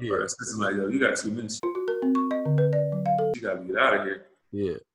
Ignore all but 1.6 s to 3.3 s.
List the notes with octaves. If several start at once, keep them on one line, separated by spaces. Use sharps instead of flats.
F4
F#4
A#4
C4
C#6
D#5
D3
B4
D5
F#3
F5
A4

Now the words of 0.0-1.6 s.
Yeah. Her assistant like, yo, you got two minutes.